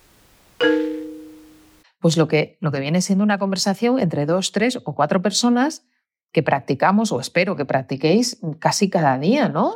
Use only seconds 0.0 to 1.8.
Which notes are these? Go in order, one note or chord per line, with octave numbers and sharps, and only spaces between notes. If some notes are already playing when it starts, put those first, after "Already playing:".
D#4 A#4 B4